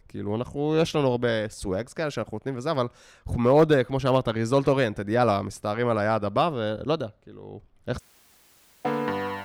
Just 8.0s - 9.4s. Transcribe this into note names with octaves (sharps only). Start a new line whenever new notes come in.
D3 A#3 B3
G2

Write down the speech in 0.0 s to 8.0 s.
כאילו, אנחנו, יש לנו הרבה סוואגס כאלה שאנחנו נותנים וזה, אבל אנחנו מאוד, כמו שאמרת, ריזולט אוריינטד, יאללה, מסתערים על היעד הבא, ולא יודע, כאילו, איך